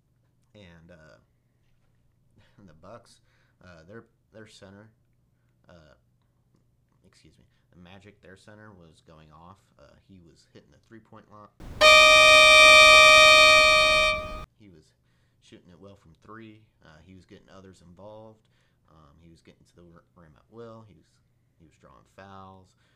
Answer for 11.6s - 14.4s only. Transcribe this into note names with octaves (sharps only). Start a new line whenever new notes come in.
D#5 D6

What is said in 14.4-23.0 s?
He was shooting it well from three. Uh, he was getting others involved. Um, he was getting to the rim at will. He was he was drawing fouls,